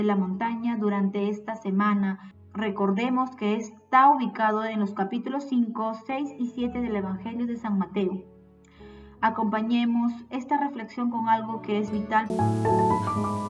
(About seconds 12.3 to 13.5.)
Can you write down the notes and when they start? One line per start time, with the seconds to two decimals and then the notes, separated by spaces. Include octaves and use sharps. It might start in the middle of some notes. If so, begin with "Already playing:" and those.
Already playing: F#3 A3
12.39 A2 G#5
12.65 F#3 A3 A5
12.79 A5
12.90 G#2 B5
13.07 D6
13.16 G#3
13.24 D6